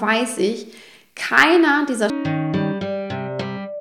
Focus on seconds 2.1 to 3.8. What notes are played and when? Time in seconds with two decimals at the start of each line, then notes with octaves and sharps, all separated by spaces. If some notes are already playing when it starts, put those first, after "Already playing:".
Already playing: C#4 D#4
2.25 D#3
2.54 G3
2.81 G3
3.10 C3
3.39 G3